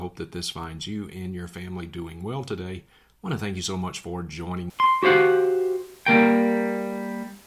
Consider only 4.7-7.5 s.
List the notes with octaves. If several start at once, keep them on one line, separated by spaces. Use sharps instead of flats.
C6
F#4 G4 C5 F5 F#5
G3 A#3 A#4 G5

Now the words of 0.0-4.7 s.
hope that this finds you and your family doing well today. I want to thank you so much for joining